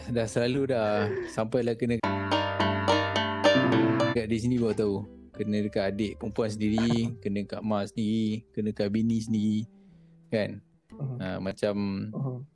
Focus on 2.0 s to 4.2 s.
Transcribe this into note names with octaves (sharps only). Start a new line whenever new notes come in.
G2 A3
D#4 A#4 D5
G2 A3
D#4 A#4 D5
A3
D#4 A#4 D5
C3
A#2
A2 A3
D5